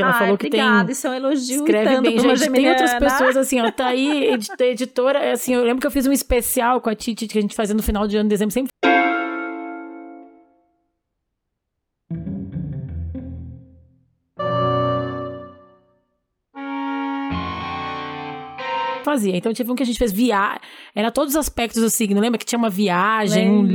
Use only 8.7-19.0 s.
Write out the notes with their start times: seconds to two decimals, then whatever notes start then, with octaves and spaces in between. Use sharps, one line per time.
8.83 C#4 E4 F4 A4 C5 F5
12.10 D1 E3
12.26 F1 G2 G3 C#4
12.52 F#1 C2 D3 F3
12.72 C3
12.88 E2
13.15 E1 C4
14.40 F#2 B2 F#3 D5
16.56 C#4 A#4
17.31 F2 A2 D#4 F#4 C6 C#6
17.62 D3 C4
18.59 B3 C4 C5 A#5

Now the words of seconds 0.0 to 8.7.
Ela Ai, falou que obrigada, tem... isso é um elogio Escreve bem, gente. Tem outras pessoas, assim, ó, tá aí, editora, assim, eu lembro que eu fiz um especial com a Titi, que a gente fazia no final de ano, de dezembro, sempre